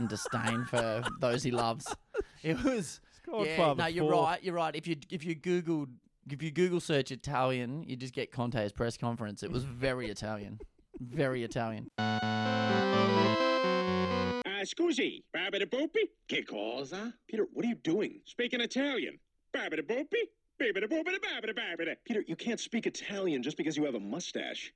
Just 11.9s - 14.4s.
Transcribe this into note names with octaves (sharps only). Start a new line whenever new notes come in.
A2 F#5
A2
C4
G3
A2 D5
B4
E4
C5
C4
F#3
F#2
B3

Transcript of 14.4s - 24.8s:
Uh, scusi, Barbara Boopy? Che cosa? Peter, what are you doing? Speaking Italian. Barbara Boopy? Barbara Boopy, Barbara Barbara. Peter, you can't speak Italian just because you have a mustache.